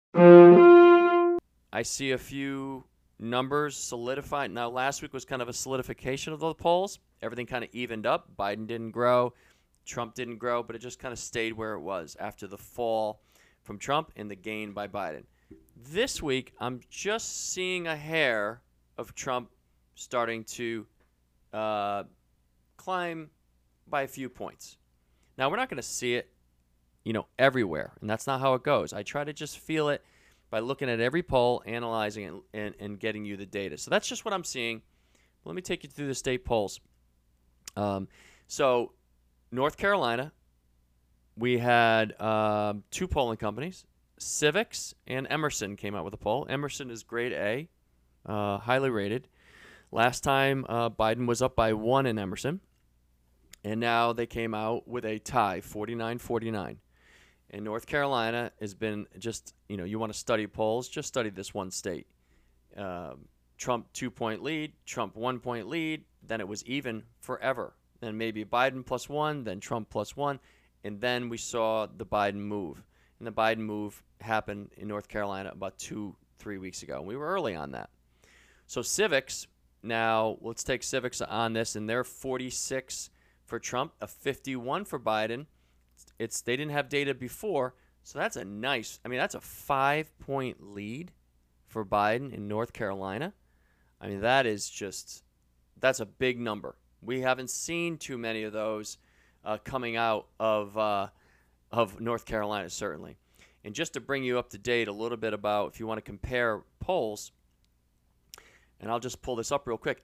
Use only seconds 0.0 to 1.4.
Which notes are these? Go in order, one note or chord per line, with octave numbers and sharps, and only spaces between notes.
F3
F4